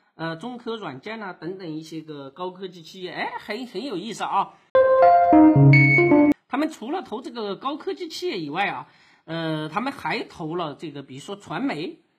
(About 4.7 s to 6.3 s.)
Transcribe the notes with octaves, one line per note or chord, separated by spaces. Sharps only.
C5
F5
D#4
C#3
C#7
F4
D4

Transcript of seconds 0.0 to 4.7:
呃，中科软件呐，等等一些个高科技企业，哎，很很有意思啊。